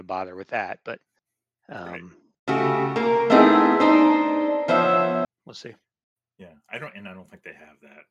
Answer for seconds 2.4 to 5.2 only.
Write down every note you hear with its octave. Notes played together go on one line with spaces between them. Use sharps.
C#3 A3 F#4 G4
A#3 A#4
A3 B3 C4 D#4 E4 G#4
D4 D#4 C5
F3 B3 C5 C#5 E5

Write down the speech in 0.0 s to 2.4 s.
to bother with that, but um, Right.